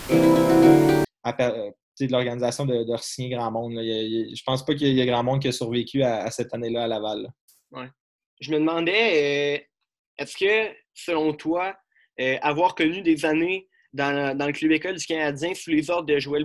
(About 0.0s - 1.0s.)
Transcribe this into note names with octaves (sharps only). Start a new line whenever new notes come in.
C3 E3 G3 A#3
E4
E4
F#4
D3 F#3 A#3 F#4
G4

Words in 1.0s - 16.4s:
euh, de l'organisation de, de signer grand monde. Je pense pas qu'il y ait grand monde qui a survécu à, cette année-là à Laval. Ouais. Je me demandais, est-ce que, selon toi, avoir connu des années dans, le club école du Canadien, sous les ordres de Joël